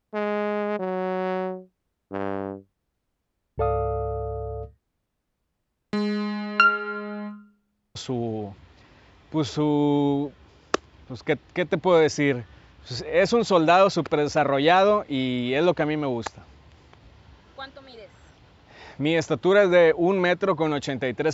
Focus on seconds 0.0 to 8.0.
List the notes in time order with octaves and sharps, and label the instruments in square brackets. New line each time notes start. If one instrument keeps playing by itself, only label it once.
[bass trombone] G#3
F#3
G2
[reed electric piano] C#2 G#2 A4 D5 F5 D#6
[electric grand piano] G#3
[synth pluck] F6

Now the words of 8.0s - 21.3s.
su, pues su, pues ¿qué, qué te puedo decir? Pues, es un soldado súper desarrollado y es lo que a mí me gusta. ¿Cuánto mides? Mi estatura es de un metro con 83